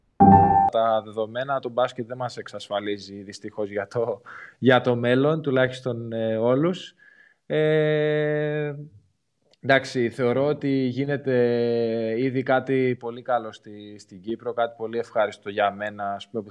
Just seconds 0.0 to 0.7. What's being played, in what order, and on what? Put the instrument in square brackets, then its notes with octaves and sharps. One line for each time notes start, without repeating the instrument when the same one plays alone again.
[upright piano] G2 E3 G5
A5
G5